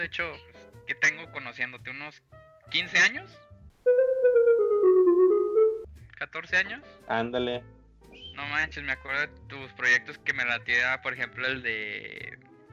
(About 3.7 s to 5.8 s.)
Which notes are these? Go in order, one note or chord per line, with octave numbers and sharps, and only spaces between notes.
B4
C5
B4
A#4
A#4
G#4
G#4
F#4
F#4
F4
F#4
G#4
A4